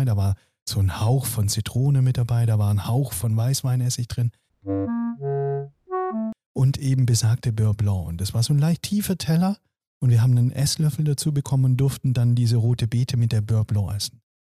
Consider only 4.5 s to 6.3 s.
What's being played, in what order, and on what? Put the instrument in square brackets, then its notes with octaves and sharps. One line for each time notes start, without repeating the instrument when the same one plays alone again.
[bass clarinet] G2
A#3
C#3
F#4
A3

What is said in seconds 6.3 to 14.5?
und eben besagte Beurre Blanc. Und das war so ein leicht tiefer Teller und wir haben einen Esslöffel dazu bekommen und durften dann diese rote Beete mit der Beurre Blanc essen.